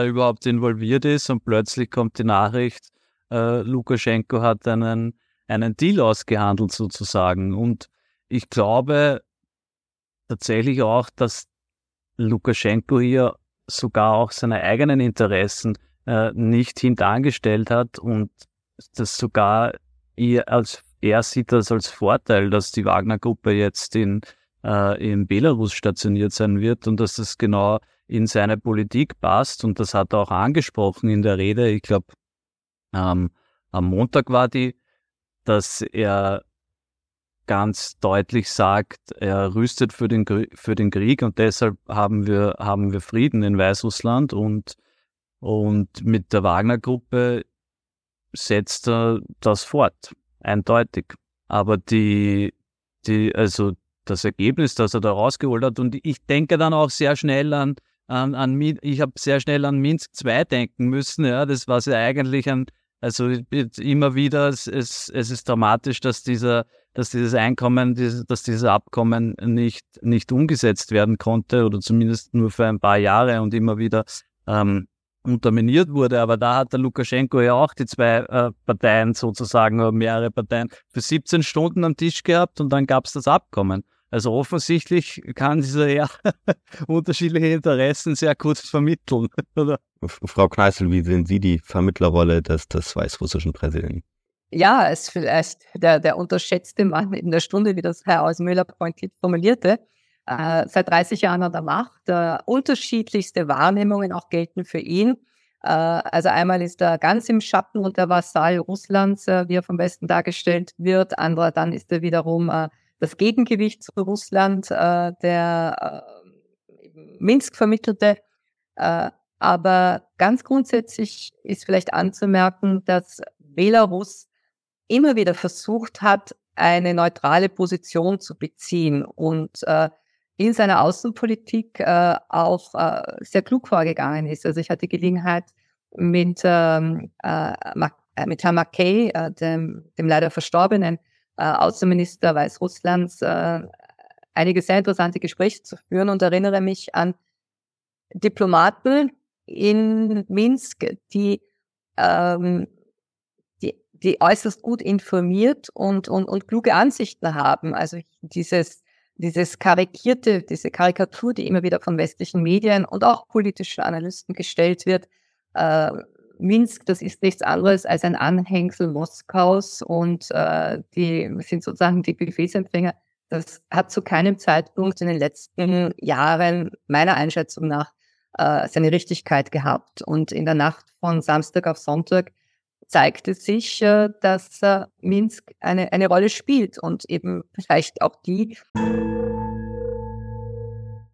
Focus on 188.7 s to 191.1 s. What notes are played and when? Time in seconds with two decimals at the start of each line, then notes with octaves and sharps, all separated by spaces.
188.75 A#1 A2 A#4 B4 A5 G#6